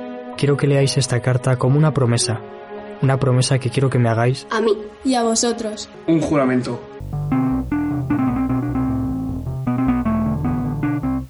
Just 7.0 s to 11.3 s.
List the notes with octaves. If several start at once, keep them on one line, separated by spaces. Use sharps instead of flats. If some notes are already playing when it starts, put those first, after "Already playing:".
Already playing: G1
D3
B2 C4
B1
E1 D4
C3
A2 D4
C4
B1 B3
C4
B2 C4
D4
C2
C4
A2
A1
E1
C3
B2 B3
C4
B1 B3
E1 A3
D3
A1 B3
D3
B2 D4
C2 C4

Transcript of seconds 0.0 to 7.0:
Quiero que leáis esta carta como una promesa, una promesa que quiero que me hagáis. A mí. Y a vosotros. Un juramento.